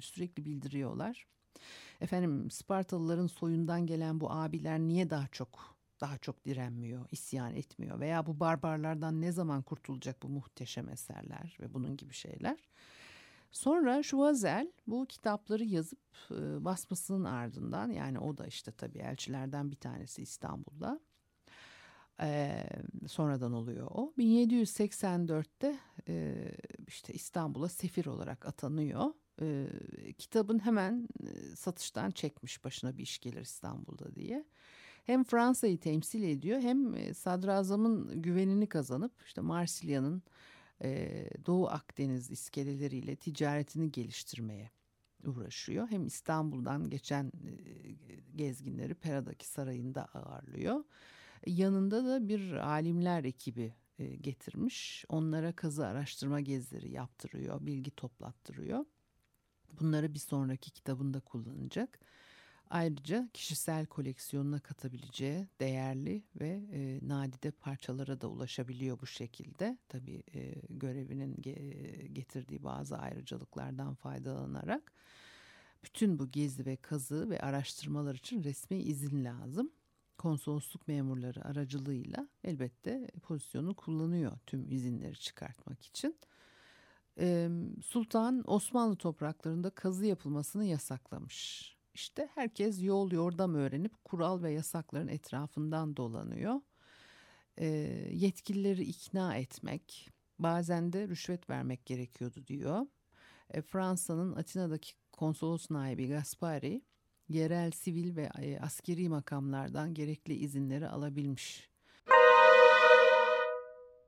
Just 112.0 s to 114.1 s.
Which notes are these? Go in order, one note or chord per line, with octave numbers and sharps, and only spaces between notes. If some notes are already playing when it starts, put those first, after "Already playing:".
B4 C5 D#5 A#5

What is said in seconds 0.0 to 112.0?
sürekli bildiriyorlar. Efendim Spartalıların soyundan gelen bu abiler niye daha çok daha çok direnmiyor, isyan etmiyor veya bu barbarlardan ne zaman kurtulacak bu muhteşem eserler ve bunun gibi şeyler. Sonra Şuazel bu kitapları yazıp e, basmasının ardından yani o da işte tabii elçilerden bir tanesi İstanbul'da. E, sonradan oluyor o. 1784'te e, işte İstanbul'a sefir olarak atanıyor. E, kitabın hemen e, satıştan çekmiş başına bir iş gelir İstanbul'da diye hem Fransa'yı temsil ediyor hem e, sadrazamın güvenini kazanıp işte Marsilya'nın e, Doğu Akdeniz iskeleleriyle ticaretini geliştirmeye uğraşıyor. Hem İstanbul'dan geçen e, gezginleri Pera'daki sarayında ağırlıyor. Yanında da bir alimler ekibi getirmiş. Onlara kazı araştırma gezileri yaptırıyor, bilgi toplattırıyor. Bunları bir sonraki kitabında kullanacak. Ayrıca kişisel koleksiyonuna katabileceği değerli ve e, nadide parçalara da ulaşabiliyor bu şekilde. Tabii e, görevinin ge getirdiği bazı ayrıcalıklardan faydalanarak. Bütün bu gezi ve kazı ve araştırmalar için resmi izin lazım. Konsolosluk memurları aracılığıyla elbette pozisyonu kullanıyor tüm izinleri çıkartmak için. Sultan Osmanlı topraklarında kazı yapılmasını yasaklamış. İşte herkes yol yordam öğrenip kural ve yasakların etrafından dolanıyor. Yetkilileri ikna etmek, bazen de rüşvet vermek gerekiyordu diyor. Fransa'nın Atina'daki konsolos naibi Gaspari yerel sivil ve askeri makamlardan gerekli izinleri alabilmiş.